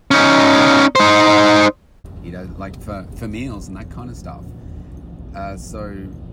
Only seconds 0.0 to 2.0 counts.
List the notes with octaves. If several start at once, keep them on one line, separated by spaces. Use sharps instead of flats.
C#4 D#4
D#4 C5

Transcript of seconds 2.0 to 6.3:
you know, like for, for meals and that kind of stuff. Uh, so